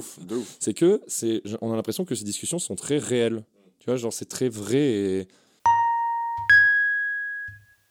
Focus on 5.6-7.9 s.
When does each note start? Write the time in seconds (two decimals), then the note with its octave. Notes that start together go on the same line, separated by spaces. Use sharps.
5.66 A#5
6.50 G#6